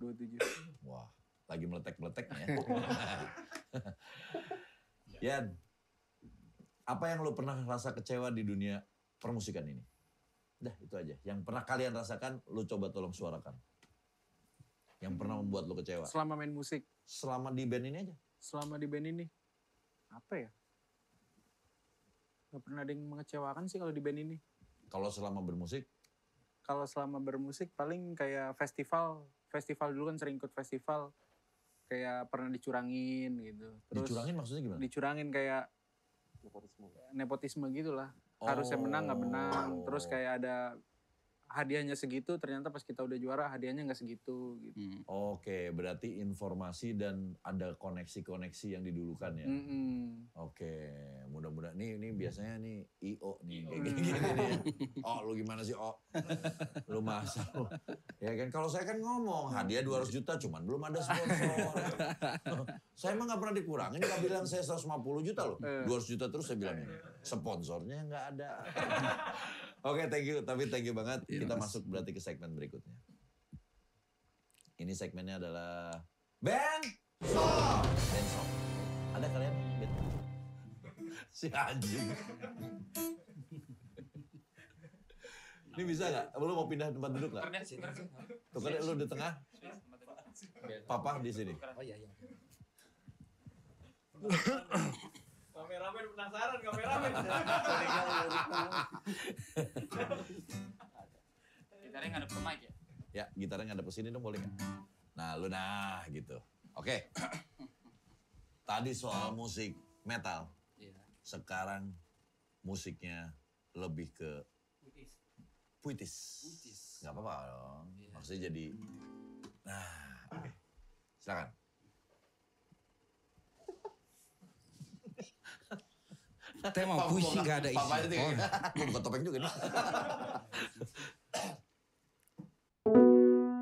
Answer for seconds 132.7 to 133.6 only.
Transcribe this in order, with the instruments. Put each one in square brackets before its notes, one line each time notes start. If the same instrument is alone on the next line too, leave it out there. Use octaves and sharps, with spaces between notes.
[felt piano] A3
[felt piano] B3 [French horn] F#4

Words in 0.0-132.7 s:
27. Wah, lagi meletek-meletek nih ya. Yan, apa yang lu pernah rasa kecewa di dunia permusikan ini? Dah, itu aja. Yang pernah kalian rasakan, lu coba tolong suarakan. Yang pernah membuat lu kecewa? Selama main musik, Selama di band ini aja. selama di band ini, apa ya? Gak pernah ada yang mengecewakan sih kalau di band ini. Kalau selama bermusik, Kalau selama bermusik paling kayak festival, festival dulu kan sering ikut festival, kayak pernah dicurangin gitu. Terus dicurangin maksudnya gimana? dicurangin kayak nepotisme. nepotisme gitulah. Harusnya menang nggak menang. Terus Oh. kayak ada hadiahnya segitu, ternyata pas kita udah juara hadiahnya nggak segitu gitu. Hmm. Oke, berarti informasi dan ada koneksi-koneksi yang didulukan ya. Mm-mm. Oke, mudah-mudahan nih ini biasanya nih IO nih kayak gini, gini nih. Oh, lu gimana sih, Oh? Lu masa lu. Ya kan kalau saya kan ngomong hadiah 200 juta cuman belum ada sponsor. saya emang nggak pernah dikurangin, nggak bilang saya 150 juta loh. 200 juta terus saya bilang. Sponsornya nggak ada. Oke, thank you. Tapi thank you banget. Iya, Kita Mas. masuk berarti ke segmen berikutnya. Ini segmennya adalah band song. Band song. Ada kalian band? si anjing. Ini bisa nggak? Lu mau pindah tempat duduk nggak? Tuh kan lu di tengah. Papa di sini. Oh iya iya. Kameramen penasaran, kameramen. Gitarnya ngadep ke mic ya? Ya, gitarnya ngadep ke sini dong boleh nggak? Nah, lu nah gitu. Oke. Tadi soal musik metal. Iya. Sekarang musiknya lebih ke Putis. puitis. Puitis. Nggak apa-apa dong. Iya. Maksudnya jadi, nah, oke. Silakan. Tema puisi nggak ada isi. Papa aja Oh, Gue buka topeng juga nih.